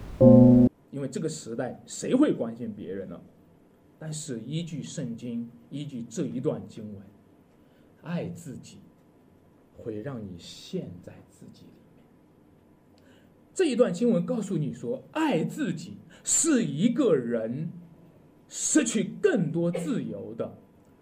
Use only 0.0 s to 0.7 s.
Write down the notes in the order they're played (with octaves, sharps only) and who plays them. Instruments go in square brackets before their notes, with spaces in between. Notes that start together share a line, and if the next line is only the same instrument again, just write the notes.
[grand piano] B2 A3 C5